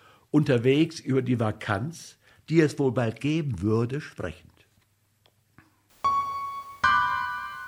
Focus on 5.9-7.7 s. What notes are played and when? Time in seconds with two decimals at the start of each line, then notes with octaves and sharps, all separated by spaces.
6.04 C#6
6.84 B5 C6 D6 F#6 G6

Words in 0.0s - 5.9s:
unterwegs über die Vakanz, die es wohl bald geben würde, sprechend.